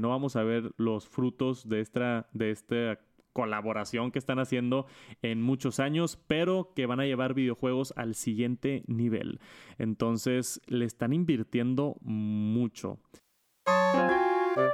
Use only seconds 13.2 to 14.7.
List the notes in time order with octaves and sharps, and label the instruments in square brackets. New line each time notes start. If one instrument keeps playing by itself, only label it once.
[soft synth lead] F#3 [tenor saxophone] C#5 [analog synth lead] A5 [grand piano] C6 D#6
[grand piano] C4 F4 [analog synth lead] G#5
[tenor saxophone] F4 [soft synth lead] F#4 [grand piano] G5 G#6
[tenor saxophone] C3 [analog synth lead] D5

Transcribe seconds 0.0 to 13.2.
no vamos a ver los frutos de esta, de esta colaboración que están haciendo en muchos años, pero que van a llevar videojuegos al siguiente nivel. Entonces le están invirtiendo mucho.